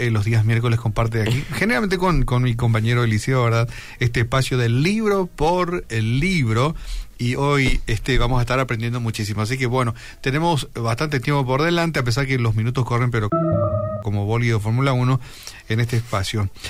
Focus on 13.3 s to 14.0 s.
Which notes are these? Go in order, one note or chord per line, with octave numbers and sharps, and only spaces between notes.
E3 E5
D#5
G#2 D5
D#5
G#2